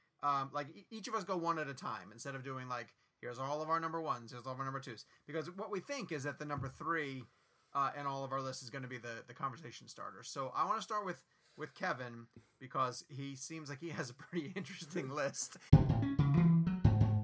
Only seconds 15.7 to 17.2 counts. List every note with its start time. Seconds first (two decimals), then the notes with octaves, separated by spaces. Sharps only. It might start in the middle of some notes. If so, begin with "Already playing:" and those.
15.72 B2
15.89 A2
16.02 C#4
16.19 C#3
16.37 E3
16.67 F#3
16.84 G#2
17.00 G#2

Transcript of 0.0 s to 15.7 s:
Um, like e- each of us go one at a time instead of doing like here's all of our number ones, here's all of our number twos. Because what we think is that the number three uh, in all of our lists is going to be the the conversation starter. So I want to start with with Kevin because he seems like he has a pretty interesting list.